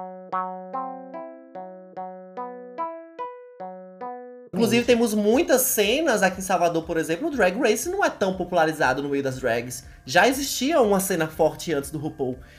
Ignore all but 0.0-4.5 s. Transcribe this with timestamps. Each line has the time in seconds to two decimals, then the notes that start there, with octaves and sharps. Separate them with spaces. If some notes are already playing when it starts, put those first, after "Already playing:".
Already playing: F#3
0.33 F#3
0.74 C4
1.14 E4
1.55 F#3
1.97 F#3
2.37 B3
2.78 E4
3.19 B4
3.60 F#3
4.01 B3